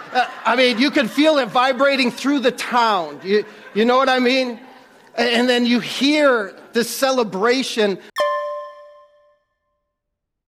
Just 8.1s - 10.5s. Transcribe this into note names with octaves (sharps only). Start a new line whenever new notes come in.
D5 C6 A6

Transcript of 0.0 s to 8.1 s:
uh, I mean, you can feel it vibrating through the town. You, you know what I mean? And then you hear this celebration